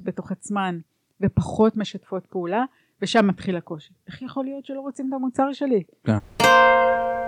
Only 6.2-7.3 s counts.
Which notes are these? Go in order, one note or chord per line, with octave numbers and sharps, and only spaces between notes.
A#3 C5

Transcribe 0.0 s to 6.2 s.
בתוך עצמן ופחות משתפות פעולה ושם מתחיל הקושי. איך יכול להיות שלא רוצים את המוצר שלי? כן.